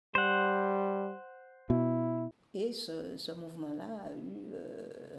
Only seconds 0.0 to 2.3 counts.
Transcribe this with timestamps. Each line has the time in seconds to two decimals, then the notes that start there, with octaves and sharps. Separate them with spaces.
0.15 G3 C5 F#5
1.70 B2 E4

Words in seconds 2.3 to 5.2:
Et ce, mouvement-là a eu euh,